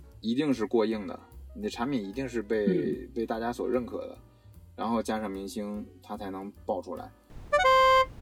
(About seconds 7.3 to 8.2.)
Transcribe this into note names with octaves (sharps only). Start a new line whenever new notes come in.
D5
F#5
C5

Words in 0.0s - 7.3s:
一定是过硬的，你的产品一定是被被大家所认可的，然后加上明星，它才能爆出来。